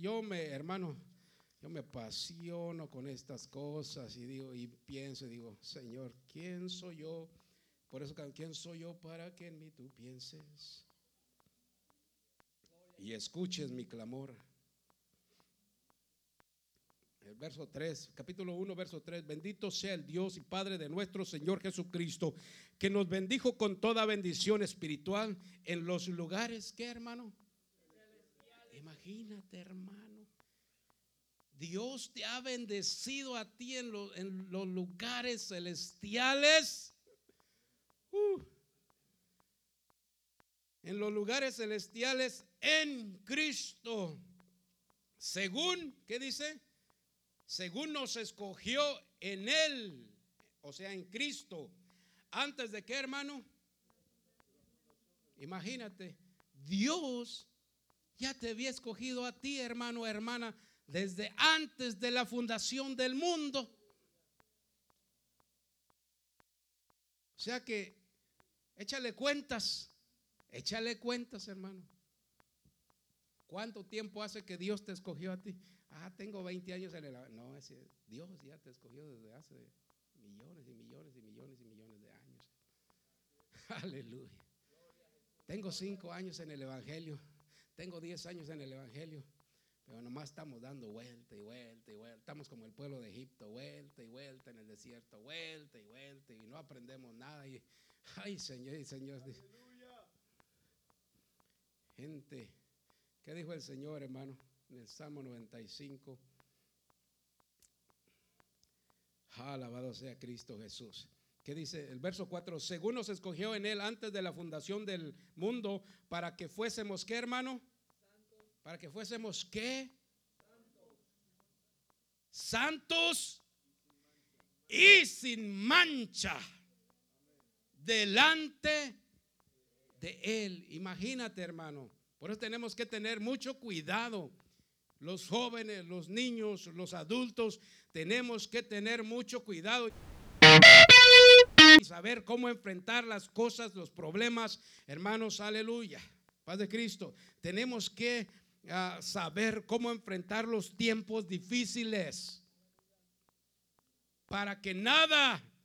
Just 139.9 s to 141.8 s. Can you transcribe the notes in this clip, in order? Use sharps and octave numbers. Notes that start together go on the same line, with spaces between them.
D#3
E5 F5
B4
D#4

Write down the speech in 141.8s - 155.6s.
y saber cómo enfrentar las cosas, los problemas. Hermanos, aleluya. Paz de Cristo. Tenemos que ah, saber cómo enfrentar los tiempos difíciles para que nada,